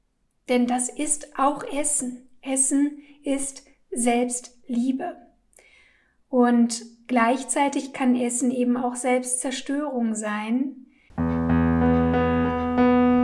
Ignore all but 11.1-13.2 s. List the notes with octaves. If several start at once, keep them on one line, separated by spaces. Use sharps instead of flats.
E2
E2
B3
B3
B3
B3